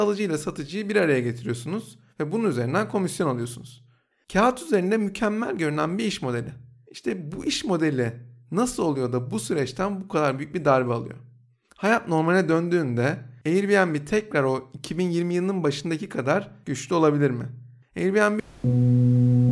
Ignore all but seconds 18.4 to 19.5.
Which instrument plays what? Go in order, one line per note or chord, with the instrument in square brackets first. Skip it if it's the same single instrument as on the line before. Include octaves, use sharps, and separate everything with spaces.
[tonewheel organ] B2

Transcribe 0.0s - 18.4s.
alıcı ile satıcıyı bir araya getiriyorsunuz ve bunun üzerinden komisyon alıyorsunuz. Kağıt üzerinde mükemmel görünen bir iş modeli. İşte bu iş modeli nasıl oluyor da bu süreçten bu kadar büyük bir darbe alıyor? Hayat normale döndüğünde Airbnb tekrar o 2020 yılının başındaki kadar güçlü olabilir mi? Airbnb